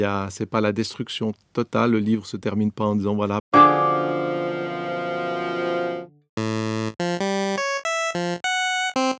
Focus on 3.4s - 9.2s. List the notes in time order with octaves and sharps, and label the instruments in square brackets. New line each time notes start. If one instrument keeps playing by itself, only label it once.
[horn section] F#2 B2 F3 [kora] D3 G#4 [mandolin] D6
[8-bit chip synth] A2
F3
G3
C#5
E5
F3
F#5
C4